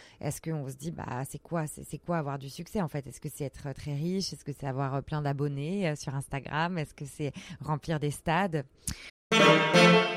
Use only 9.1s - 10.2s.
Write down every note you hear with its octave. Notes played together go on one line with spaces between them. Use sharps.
A3
D#3 G3
F3 A3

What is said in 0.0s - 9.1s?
est-ce qu'on se dit, bah, c'est quoi, c'est, quoi avoir du succès en fait? Est-ce que c'est être très riche? Est-ce que c'est avoir plein d'abonnés euh, sur Instagram? Est-ce que c'est remplir des stades?